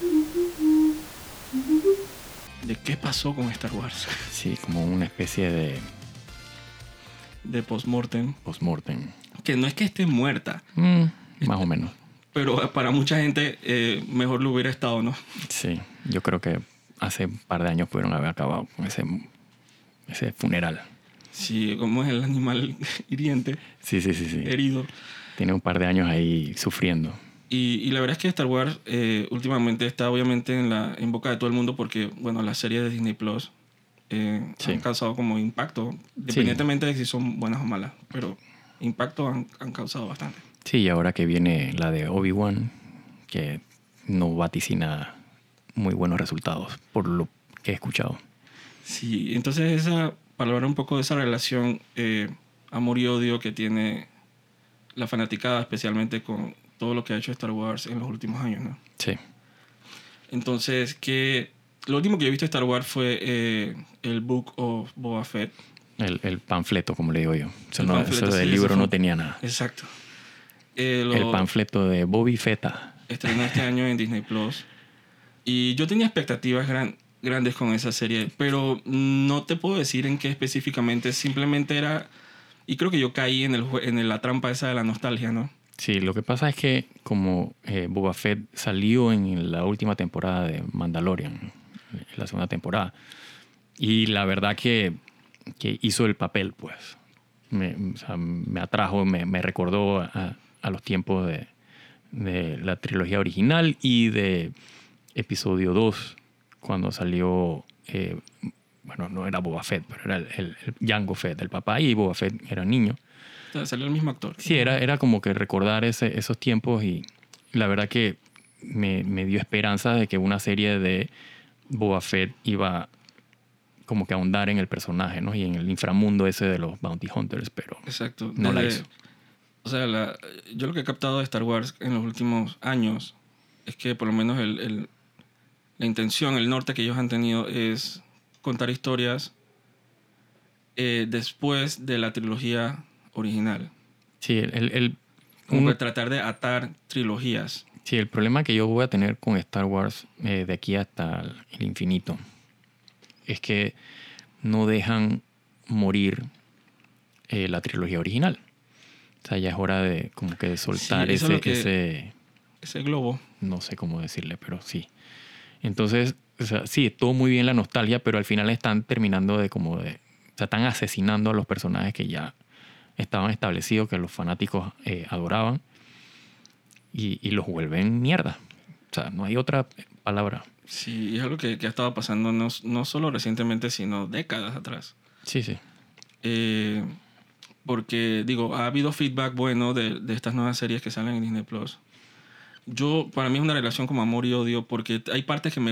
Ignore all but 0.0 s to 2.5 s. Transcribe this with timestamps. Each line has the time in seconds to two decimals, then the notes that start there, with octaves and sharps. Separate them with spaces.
0.01 F4
0.10 D#4
0.34 F4
0.58 D#4
1.53 C4
1.68 D#4
1.84 G4